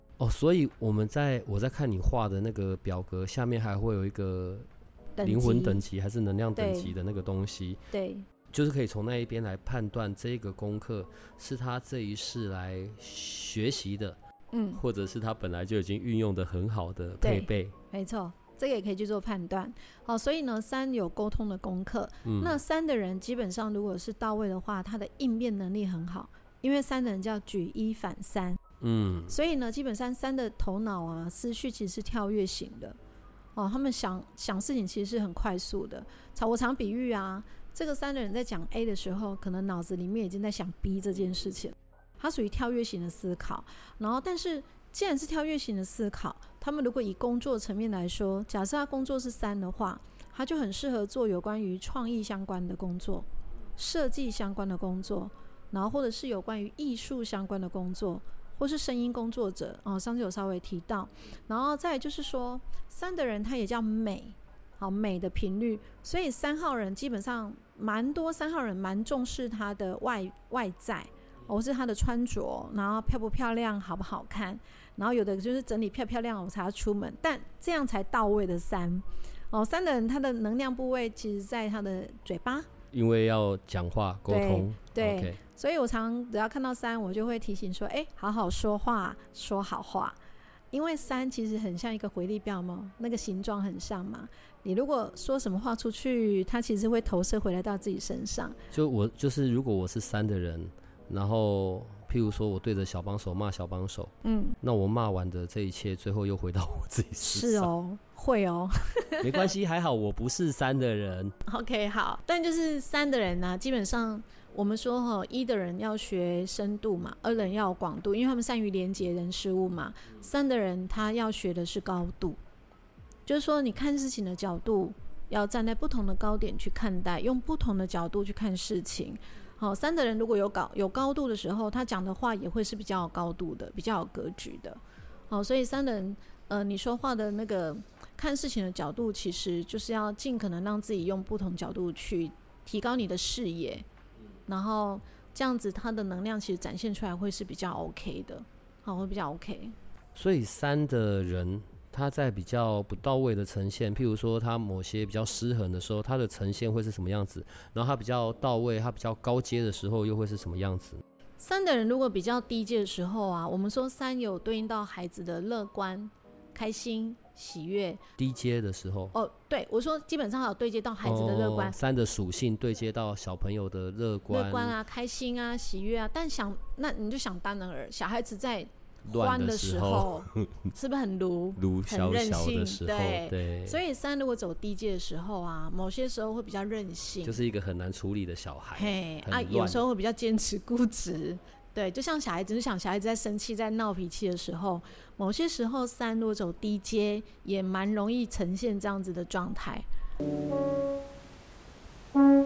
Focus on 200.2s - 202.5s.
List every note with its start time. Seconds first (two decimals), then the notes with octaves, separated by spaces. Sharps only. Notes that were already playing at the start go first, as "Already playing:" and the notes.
Already playing: F#2 D3
200.49 C#4
202.14 C#4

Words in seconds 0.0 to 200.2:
哦，所以我们在我在看你画的那个表格下面还会有一个灵魂等级还是能量等级的那个东西。对。对就是可以从那一边来判断这个功课是他这一世来学习的，嗯，或者是他本来就已经运用的很好的配备。没错，这个也可以去做判断。好，所以呢，三有沟通的功课，嗯，那三的人基本上如果是到位的话，他的应变能力很好，因为三的人叫举一反三，嗯，所以呢，基本上三的头脑啊，思绪其实是跳跃型的，哦，他们想想事情其实是很快速的。常我常比喻啊。这个三的人在讲 A 的时候，可能脑子里面已经在想 B 这件事情，他属于跳跃型的思考。然后，但是既然是跳跃型的思考，他们如果以工作层面来说，假设他工作是三的话，他就很适合做有关于创意相关的工作、设计相关的工作，然后或者是有关于艺术相关的工作，或是声音工作者。哦，上次有稍微提到。然后再就是说，三的人他也叫美。好美的频率，所以三号人基本上蛮多，三号人蛮重视他的外外在，哦是他的穿着，然后漂不漂亮，好不好看，然后有的就是整理漂漂亮我才要出门，但这样才到位的三哦，三的人他的能量部位其实在他的嘴巴，因为要讲话沟通，对，对 Okay 所以我常只要看到三，我就会提醒说，哎，好好说话，说好话。因为三其实很像一个回力镖嘛，那个形状很像嘛。你如果说什么话出去，它其实会投射回来到自己身上。就我就是，如果我是三的人，然后譬如说我对着小帮手骂小帮手，嗯，那我骂完的这一切，最后又回到我自己身上。是哦，会哦，没关系，还好我不是三的人。OK，好，但就是三的人呢、啊，基本上。我们说哈，一的人要学深度嘛，二的人要有广度，因为他们善于连接人事物嘛。三的人他要学的是高度，就是说你看事情的角度要站在不同的高点去看待，用不同的角度去看事情。好，三的人如果有高有高度的时候，他讲的话也会是比较有高度的，比较有格局的。好，所以三的人，呃，你说话的那个看事情的角度，其实就是要尽可能让自己用不同角度去提高你的视野。然后 这样子，它的能量其实展现出来会是比较 OK 的，好，会比较 OK。所以三的人，他在比较不到位的呈现，譬如说他某些比较失衡的时候，他的呈现会是什么样子？然后他比较到位，他比较高阶的时候，又会是什么样子？三的人如果比较低阶的时候啊，我们说三有对应到孩子的乐观、开心。喜悦低阶的时候哦，对我说，基本上有对接到孩子的乐观、哦、三的属性，对接到小朋友的乐观、乐观啊、开心啊、喜悦啊。但想那你就想当然尔，小孩子在欢的时候，是不是很卢、很任性？对对。所以三如果走低阶的时候啊，某些时候会比较任性，就是一个很难处理的小孩。嘿啊，有时候会比较坚持固执。对，就像小孩子，就想小孩子在生气、在闹脾气的时候，某些时候三如果走低阶，也蛮容易呈现这样子的状态。